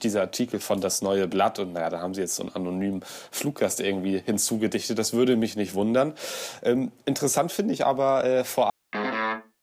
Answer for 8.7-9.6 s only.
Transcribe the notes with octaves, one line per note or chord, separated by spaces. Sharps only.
G#2
C3
A2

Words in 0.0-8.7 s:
dieser Artikel von Das Neue Blatt. Und naja, da haben sie jetzt so einen anonymen Fluggast irgendwie hinzugedichtet. Das würde mich nicht wundern. Ähm, interessant finde ich aber äh, vor